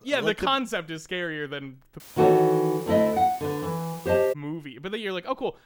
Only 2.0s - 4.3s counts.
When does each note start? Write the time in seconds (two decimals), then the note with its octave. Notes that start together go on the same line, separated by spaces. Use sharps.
2.16 D#3 E3 F#4 A4 B4 C#5
2.86 D2 A3 E4 D#5
3.16 F#5
3.41 D3 B4
3.62 E3
4.05 G4 C5 D#5 A5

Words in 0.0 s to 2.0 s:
Yeah, the concept is scarier than the